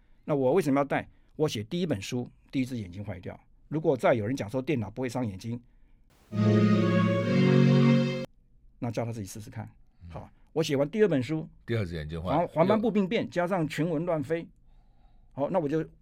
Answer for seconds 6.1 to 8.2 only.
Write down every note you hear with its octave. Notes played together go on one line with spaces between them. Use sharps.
A2 F3 G#3 D#5
C#5
C#3 F#3 A#3 C5
C5